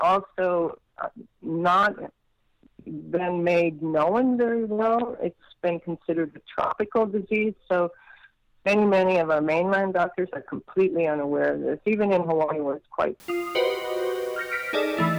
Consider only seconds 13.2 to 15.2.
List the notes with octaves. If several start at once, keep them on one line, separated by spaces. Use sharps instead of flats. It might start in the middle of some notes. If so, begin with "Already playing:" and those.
F4 D#6
F#4 G4 B4 C5 D#5
F6 G6 A#6 C#7
F6 B6 D7
D#4 G#4 A4 D5 D#5
E3 A3 E4